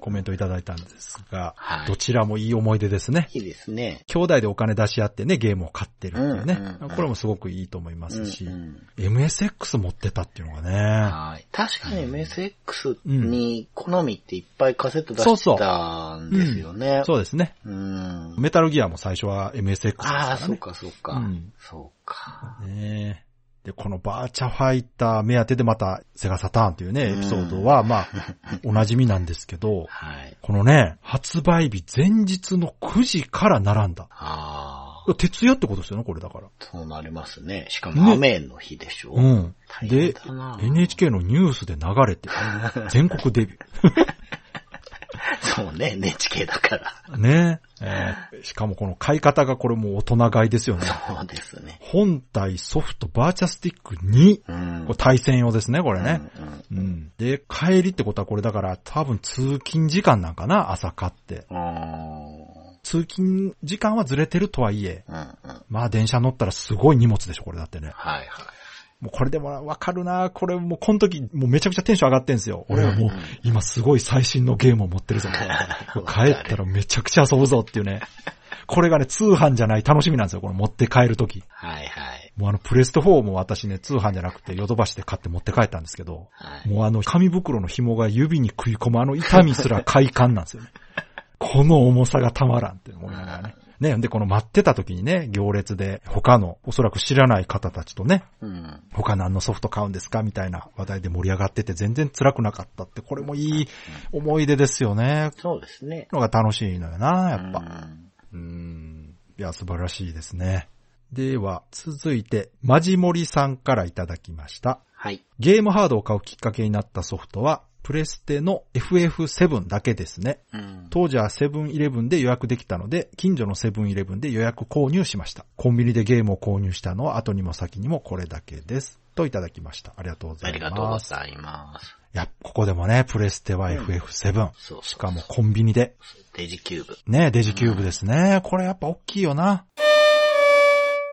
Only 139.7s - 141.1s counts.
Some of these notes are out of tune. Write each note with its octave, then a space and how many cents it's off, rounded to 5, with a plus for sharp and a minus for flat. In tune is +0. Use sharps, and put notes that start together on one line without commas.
D5 +40
D5 -40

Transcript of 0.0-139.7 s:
コメントいただいたんですが、はいどちらもいい思い出ですね。いいですね。兄弟でお金出し合ってね、ゲームを買ってるっていうね。うんうんうんこれもすごくいいと思いますし、うんうん MSX 持ってたっていうのがね、はい。確かに MSX に好みっていっぱいカセット出そうそうしたんですよね。そうですね。うん。メタルギアも最初は MSX ですからああ、ね。そうかそうか。うんそうか。ねえで、このバーチャファイター目当てでまたセガサターンというね、エピソードは、まあ、お馴染みなんですけど、はい。このね、発売日前日の9時から並んだ。ああ、徹夜ってことですよね、これだから。そうなりますね。しかも雨の日でしょ。うん。で NHK のニュースで流れて、全国デビュ そうね、NHK だから。ー。ねえーしかもこの買い方がこれもう大人買いですよね。そうですね。本体、ソフト、バーチャスティック2。うん。これ対戦用ですね、これね。うんうんうん。で、帰りってことはこれだから多分通勤時間なんかな、朝買って。あ通勤時間はずれてるとはいえ、ーうんうん。まあ電車乗ったらすごい荷物でしょ、これだってね。はいはい。もうこれでもわかるなこれもうこの時もうめちゃくちゃテンション上がってんすよ。俺はもう今すごい最新のゲームを持ってるぞ。帰ったらめちゃくちゃ遊ぶぞっていうね。これがね、通販じゃない楽しみなんですよ、この持って帰る時。はいはい。もうあのプレステ4も私ね、通販じゃなくてヨドバシで買って持って帰ったんですけど、はい。もうあの紙袋の紐が指に食い込むあの痛みすら快感なんですよね。この重さがたまらんって思いながらね。ね、で、この待ってた時にね、行列で他の、おそらく知らない方たちとね、うん。他何のソフト買うんですかみたいな話題で盛り上がってて全然辛くなかったって、これもいい思い出ですよね。そうですね。のが楽しいのよな、やっぱ。うんうーん。いや、素晴らしいですね。では、続いて、マジモリさんからいただきました。はい。ゲームハードを買うきっかけになったソフトは、プレステの FF7 だけですね。うん。当時はセブンイレブンで予約できたので、近所のセブンイレブンで予約購入しました。コンビニでゲームを購入したのは後にも先にもこれだけです。といただきました。ありがとうございます。ありがとうございます。いや、ここでもね、プレステは FF7。そうそうしかもコンビニで。デジキューブ。ね、デジキューブですね。これやっぱ大きいよな。